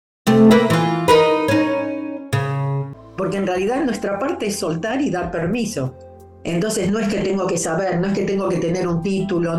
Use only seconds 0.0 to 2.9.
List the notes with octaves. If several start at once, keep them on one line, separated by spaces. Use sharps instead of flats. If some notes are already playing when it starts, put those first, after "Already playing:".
C3 A3
A#3 B4 E5
E3 F4
D#4 A#4 B4
C#4 D#4
C#3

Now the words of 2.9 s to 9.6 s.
porque en realidad nuestra parte es soltar y dar permiso. Entonces no es que tengo que saber, no es que tengo que tener un título,